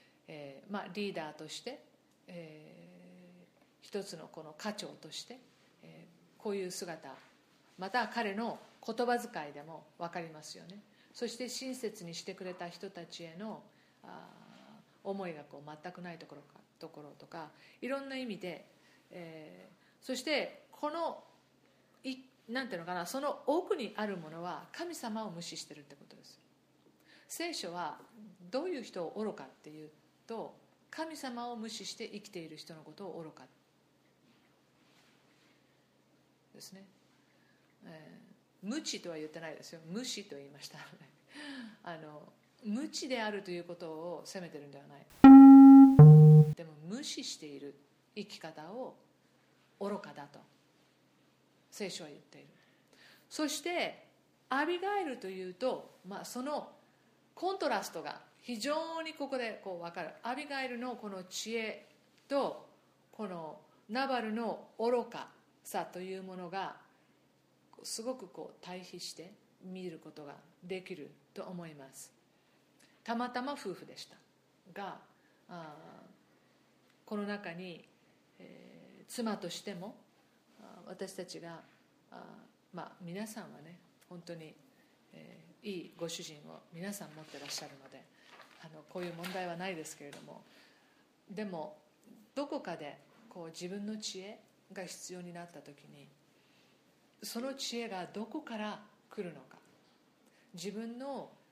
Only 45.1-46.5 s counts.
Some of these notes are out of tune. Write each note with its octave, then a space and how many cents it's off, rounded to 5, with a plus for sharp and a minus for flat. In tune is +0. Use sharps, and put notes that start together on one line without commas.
C#4 -35
D#3 -25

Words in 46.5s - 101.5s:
でも無視している生き方を愚かだと。聖書は言っている。そしてアビガイルというと、まあ、そのコントラストが非常にここでこう分かる。アビガイルのこの知恵とこのナバルの愚かさというものがすごくこう対比して見ることができると思います。たまたま夫婦でした。があこの中に、えー、妻としても私たちがあまあ皆さんはね本当に、えー、いいご主人を皆さん持ってらっしゃるのであのこういう問題はないですけれどもでもどこかでこう自分の知恵が必要になった時にその知恵がどこから来るのか。自分の、